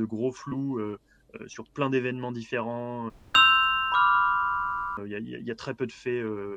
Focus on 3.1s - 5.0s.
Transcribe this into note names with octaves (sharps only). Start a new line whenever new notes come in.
C6 E6 G6 F7
B5 D6 F6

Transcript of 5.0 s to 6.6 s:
Euh, il y, a, très peu de faits